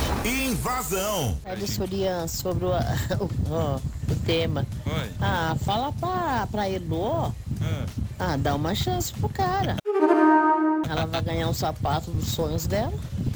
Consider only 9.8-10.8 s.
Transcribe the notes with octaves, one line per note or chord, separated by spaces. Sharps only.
G#4
G4
D#4
F4
D#4